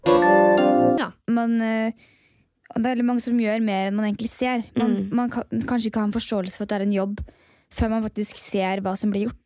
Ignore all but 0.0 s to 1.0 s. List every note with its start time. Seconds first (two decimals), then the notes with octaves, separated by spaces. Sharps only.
0.06 D#2 F3 D4 B4 C#5 F5
0.22 G3 A5 A6
0.57 G3 C4 D4 F4 G4 F5
0.75 A#2 F3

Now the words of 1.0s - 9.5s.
da. Man, eh, det er veldig mange som gjør mer enn man egentlig ser. Man, Mm. man kan kanskje ikke ha en forståelse for at det er en jobb, før man faktisk ser hva som blir gjort.